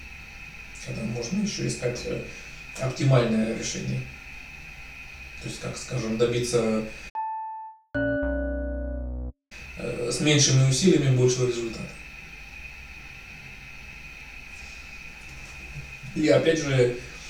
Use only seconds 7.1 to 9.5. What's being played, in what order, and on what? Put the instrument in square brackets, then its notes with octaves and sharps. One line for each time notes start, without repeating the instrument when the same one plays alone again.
[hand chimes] A5
[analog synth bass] A#1 [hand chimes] C#4 D5 F#6
[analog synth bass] B1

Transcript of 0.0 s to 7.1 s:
Когда можно еще искать э, оптимальное решение. То есть, как скажем, добиться